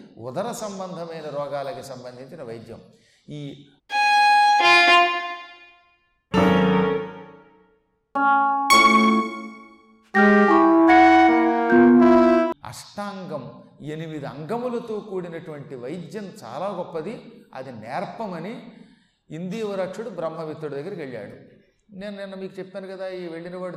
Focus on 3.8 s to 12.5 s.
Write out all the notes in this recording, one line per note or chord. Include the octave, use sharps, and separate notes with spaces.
G#5
F4
G#1 F#3 C#4 A4 A#4 F7
C#4
A2 F4 C#6
G#3 G4 F6 G6 A#6
E4 G#5 C#6
F#5 G#6 A#6 C#7
A#3
B3 F4 G6
E4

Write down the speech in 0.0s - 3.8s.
ఉదర సంబంధమైన రోగాలకి సంబంధించిన వైద్యం. ఈ